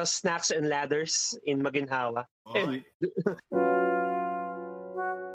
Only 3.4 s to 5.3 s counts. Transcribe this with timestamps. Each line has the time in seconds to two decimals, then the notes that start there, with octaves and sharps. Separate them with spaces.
3.52 F#3 C#4 F4 F#4 B4
4.95 F#4